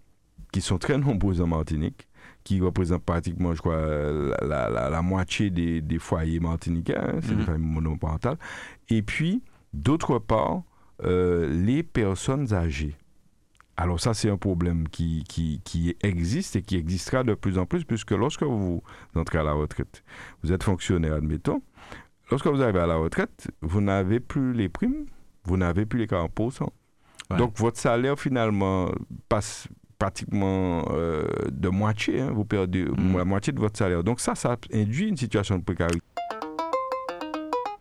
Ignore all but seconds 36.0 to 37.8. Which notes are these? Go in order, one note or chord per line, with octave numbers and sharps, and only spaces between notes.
F5
A3
D#3
E4
C5
C5
F3
D#4
D#4
B4
G#4